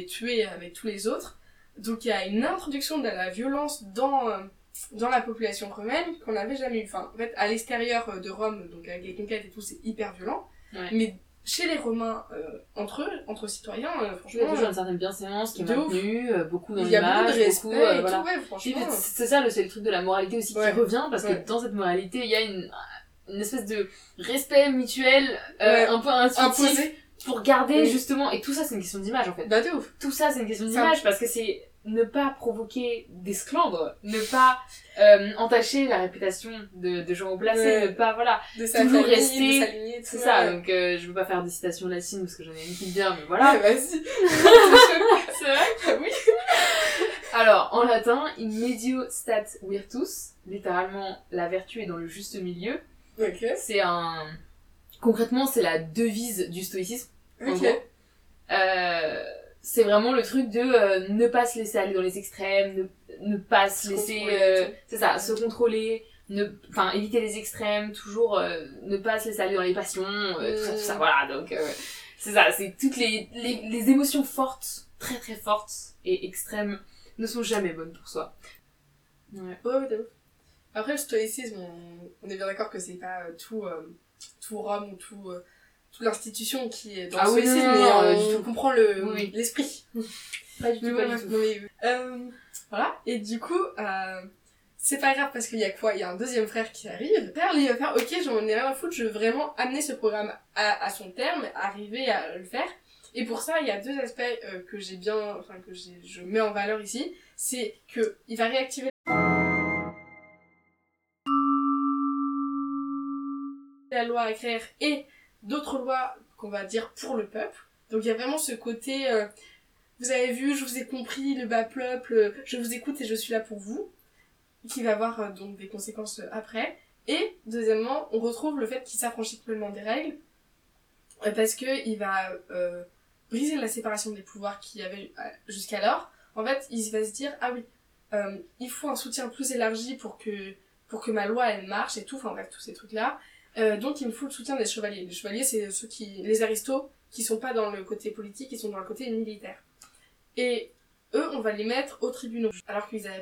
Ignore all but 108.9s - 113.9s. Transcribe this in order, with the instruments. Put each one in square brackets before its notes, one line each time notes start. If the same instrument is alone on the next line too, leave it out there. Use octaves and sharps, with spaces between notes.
[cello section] F2 C3 E3 [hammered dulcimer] G#3 B3 E4 [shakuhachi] D#4 [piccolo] C7
[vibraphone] C#4 D6 E6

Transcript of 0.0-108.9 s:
est tué avec tous les autres. Donc il y a une introduction de la violence dans euh, dans la population romaine qu'on n'avait jamais eu. Enfin, en fait, à l'extérieur euh, de Rome, donc avec les conquêtes et tout, c'est hyper violent. Ouais. Mais chez les Romains, euh, entre eux, entre citoyens, euh, Il y a franchement, toujours une certaine bienséance qui est maintenue, euh, beaucoup dans il y a beaucoup de respect beaucoup, euh, et voilà. tout, ouais, Puis, franchement. c'est ça, le- c'est le truc de la moralité aussi Ouais. qui revient, parce Ouais. que dans cette moralité, il y a une, une espèce de respect mutuel, euh, un peu intuitif, Imposé. pour garder Oui. justement, et tout ça c'est une question d'image en fait. Bah de ouf. Tout ça c'est une question d'image, parce que c'est ne pas provoquer des sclandres, ne pas euh, entacher la réputation de, de gens au placé, Ouais. pas, voilà. De sa Toujours famille, rester-. C'est ça, ouais. donc euh, je veux pas faire des citations latines parce que j'en ai une qui vient, mais voilà. Ouais, vas-y. C'est vrai Ah oui. Alors, en latin, in medio stat virtus, littéralement, la vertu est dans le juste milieu. Ok. C'est un... Concrètement, c'est la devise du stoïcisme, en Ok. gros. Euh, c'est vraiment le truc de euh, ne pas se laisser aller dans les extrêmes, ne, ne pas se Se laisser... euh, c'est ça, se contrôler, ne, enfin, éviter les extrêmes, toujours euh, ne pas se laisser aller dans les passions, tout ça, tout ça, Mm. voilà. Donc, c'est ça, c'est toutes les, les, les émotions fortes, très très fortes et extrêmes ne sont jamais bonnes pour soi. Ouais. Ouais, ouais. Après, le stoïcisme, on, on est bien d'accord que c'est pas tout, tout Rome ou tout, toute l'institution qui est dans Ah le oui, non, mais euh, du on tout. comprend le, Oui, l'esprit. Pas du tout, pas voilà, du tout. non, mais, euh, voilà. Et du coup, euh, c'est pas grave parce qu'il y a quoi? Il y a un deuxième frère qui arrive. Le père, lui, il va faire, ok, j'en ai rien à foutre, je veux vraiment amener ce programme à, à son terme, arriver à le faire. Et pour ça, il y a deux aspects euh, que j'ai bien, enfin, que je mets en valeur ici. C'est que il va réactiver